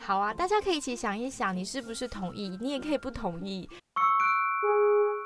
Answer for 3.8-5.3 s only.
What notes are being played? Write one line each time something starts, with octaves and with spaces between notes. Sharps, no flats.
C#6 E6 C#7
E6 F#6 D7
G#4